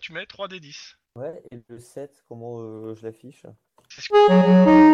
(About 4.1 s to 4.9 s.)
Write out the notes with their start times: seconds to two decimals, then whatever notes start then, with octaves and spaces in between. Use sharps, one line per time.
4.13 G#4
4.29 F#3
4.43 F#3
4.66 D#4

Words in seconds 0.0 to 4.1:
tu mets 3d10. Ouais, et le 7, comment euh, je l'affiche? C'est ce